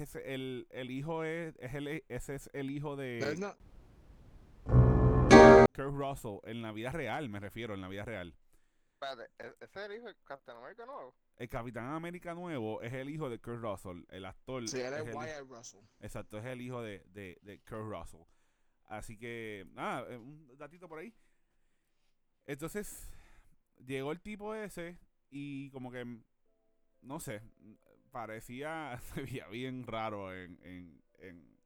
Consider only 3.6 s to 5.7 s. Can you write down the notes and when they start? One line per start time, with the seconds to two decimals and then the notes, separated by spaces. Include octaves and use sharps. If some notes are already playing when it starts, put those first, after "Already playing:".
4.68 F1 B1
5.31 A#3 D#4 G4 C#5